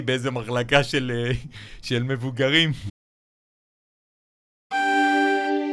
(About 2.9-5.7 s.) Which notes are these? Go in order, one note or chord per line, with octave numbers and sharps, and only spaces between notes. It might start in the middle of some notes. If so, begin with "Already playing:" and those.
D4 G4 G5